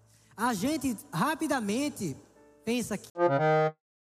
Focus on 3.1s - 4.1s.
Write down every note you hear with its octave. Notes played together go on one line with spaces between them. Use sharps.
F3
C#3
D#3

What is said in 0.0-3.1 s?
A gente rapidamente pensa,